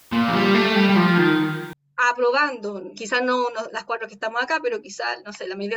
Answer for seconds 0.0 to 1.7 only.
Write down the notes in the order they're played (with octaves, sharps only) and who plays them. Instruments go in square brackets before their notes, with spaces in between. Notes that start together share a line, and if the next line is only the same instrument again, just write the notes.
[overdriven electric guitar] A#2
F3
G3
A3
G3
G3
F3
D#3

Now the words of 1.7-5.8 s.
aprobando, quizás no, no, las cuatro que estamos acá, pero quizás, no sé, la mayoría